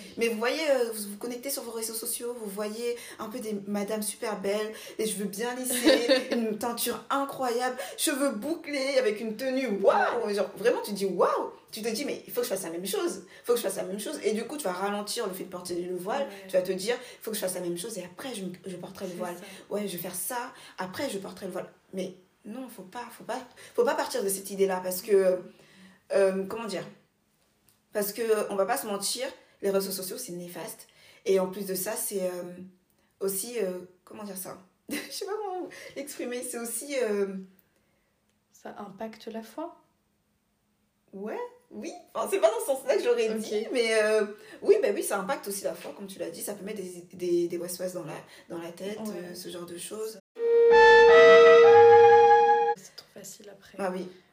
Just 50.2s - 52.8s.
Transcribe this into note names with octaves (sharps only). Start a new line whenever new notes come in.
A#4
A5
E5 D#6
G#5